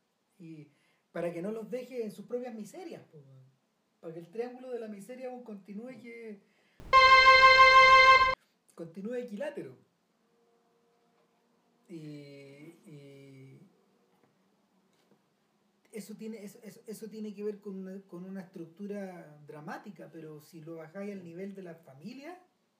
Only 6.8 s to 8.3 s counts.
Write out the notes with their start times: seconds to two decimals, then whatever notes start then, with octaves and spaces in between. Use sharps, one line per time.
6.93 C5